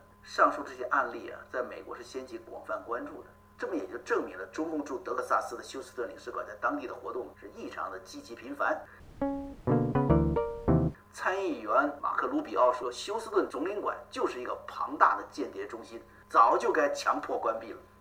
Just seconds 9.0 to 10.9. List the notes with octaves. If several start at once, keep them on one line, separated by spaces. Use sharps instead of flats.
C#4
B2 D3 A#3
C#3 B3 B4
D2 E3 A#4 D5
A#4 D5
D#2 C3 E3